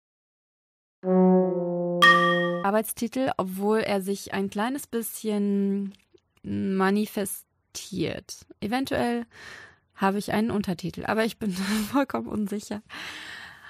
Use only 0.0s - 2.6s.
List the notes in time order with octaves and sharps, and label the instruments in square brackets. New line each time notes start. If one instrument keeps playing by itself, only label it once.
[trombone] F#3
F3
[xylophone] D6 A#6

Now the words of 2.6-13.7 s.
Arbeitstitel, obwohl er sich ein kleines bisschen manifestiert. Eventuell habe ich einen Untertitel, aber ich bin vollkommen unsicher.